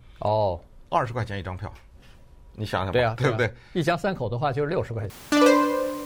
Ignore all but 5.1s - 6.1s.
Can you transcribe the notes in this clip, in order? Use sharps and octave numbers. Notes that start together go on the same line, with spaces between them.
D4 B4 C5 D5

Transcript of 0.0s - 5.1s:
哦，二十块钱一张票，你想想吧，对啊，对不对？一家三口的话就是六十块钱。